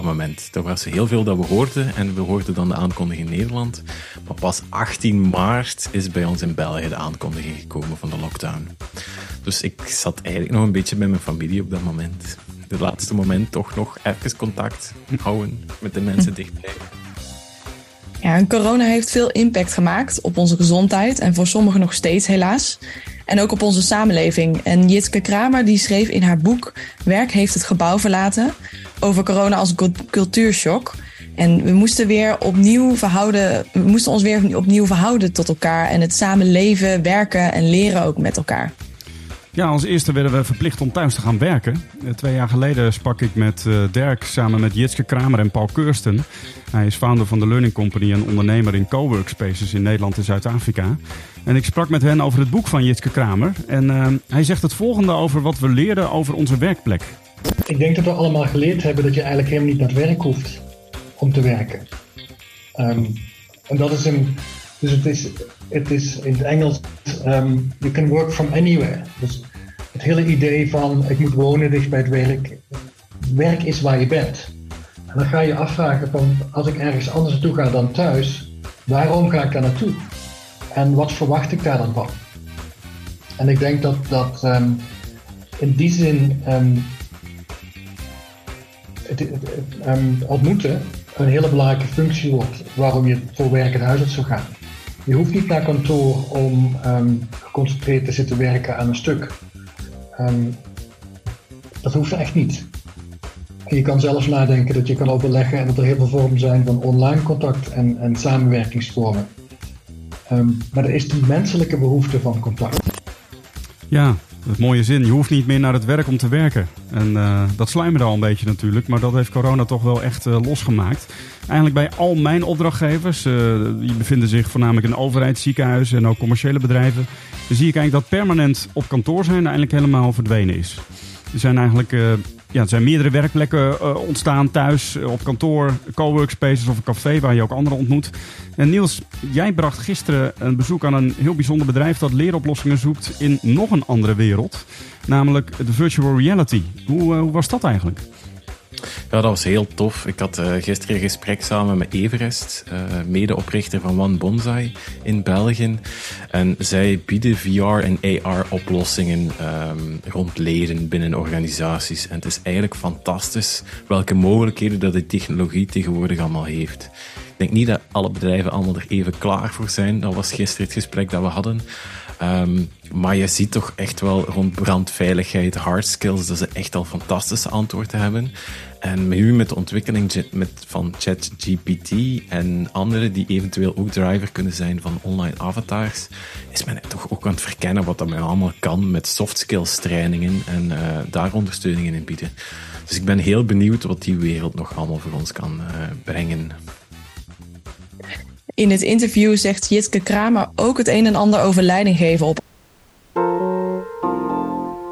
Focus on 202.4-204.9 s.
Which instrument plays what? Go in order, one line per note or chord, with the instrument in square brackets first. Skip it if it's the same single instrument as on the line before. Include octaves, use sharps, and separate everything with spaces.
[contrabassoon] F3 [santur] A4 A#4 C5
[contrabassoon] F#3
[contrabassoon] C2 [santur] F3
[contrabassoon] F1 [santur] A5